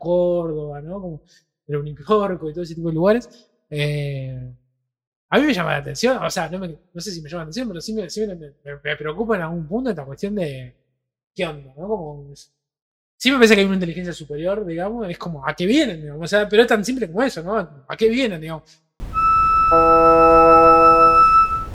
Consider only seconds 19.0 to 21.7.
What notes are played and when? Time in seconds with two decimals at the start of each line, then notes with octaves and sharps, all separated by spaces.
19.15 E6
19.72 E3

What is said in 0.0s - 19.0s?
Córdoba, ¿no? Como el Unicorco y todo ese tipo de lugares. Eh, a mí me llama la atención, o sea, no, me- no sé si me llama la atención, pero sí, me, sí me- me- me preocupa en algún punto esta cuestión de qué onda, ¿no? Como, sí me parece que hay una inteligencia superior, digamos, es como, ¿a qué vienen? Digamos? O sea, pero es tan simple como eso, ¿no? ¿A qué vienen, digamos?